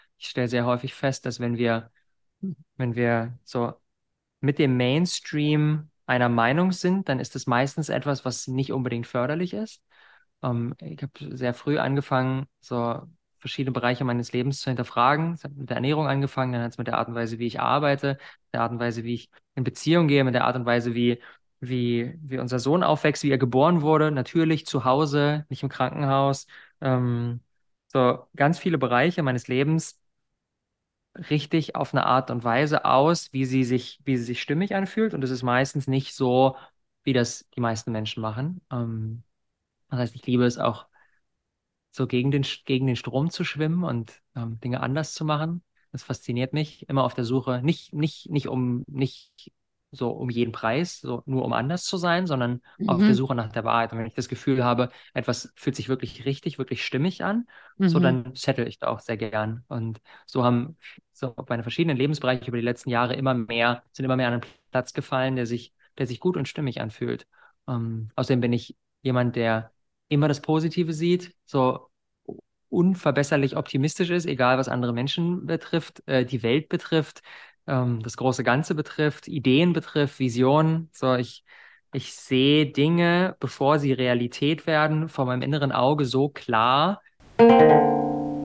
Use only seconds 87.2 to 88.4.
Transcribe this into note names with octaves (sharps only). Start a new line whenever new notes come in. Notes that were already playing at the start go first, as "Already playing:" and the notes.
A#3
C4
D#3
D3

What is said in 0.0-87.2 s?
Ich stelle sehr häufig fest, dass wenn wir, wenn wir so mit dem Mainstream einer Meinung sind, dann ist das meistens etwas, was nicht unbedingt förderlich ist. Ähm, ich habe sehr früh angefangen, so verschiedene Bereiche meines Lebens zu hinterfragen. Es hat mit der Ernährung angefangen, dann hat es mit der Art und Weise, wie ich arbeite, der Art und Weise, wie ich in Beziehung gehe, mit der Art und Weise, wie wie, wie unser Sohn aufwächst, wie er geboren wurde, natürlich zu Hause, nicht im Krankenhaus. Ähm, so ganz viele Bereiche meines Lebens richtig auf eine Art und Weise aus, wie sie sich, wie sie sich stimmig anfühlt. Und es ist meistens nicht so, wie das die meisten Menschen machen. Ähm, das heißt, ich liebe es auch, so gegen den, gegen den Strom zu schwimmen und ähm, Dinge anders zu machen. Das fasziniert mich. Immer auf der Suche, nicht, nicht, nicht um, nicht so um jeden Preis, so nur um anders zu sein, sondern mhm. auf der Suche nach der Wahrheit. Und wenn ich das Gefühl habe, etwas fühlt sich wirklich richtig, wirklich stimmig an, mhm. so dann settle ich da auch sehr gern. Und so haben so meine verschiedenen Lebensbereiche über die letzten Jahre immer mehr, sind immer mehr an einen Platz gefallen, der sich, der sich gut und stimmig anfühlt. Ähm, außerdem bin ich jemand, der immer das Positive sieht, so unverbesserlich optimistisch ist, egal was andere Menschen betrifft, äh, die Welt betrifft, ähm, das große Ganze betrifft, Ideen betrifft, Visionen. So, ich, ich sehe Dinge, bevor sie Realität werden, vor meinem inneren Auge so klar.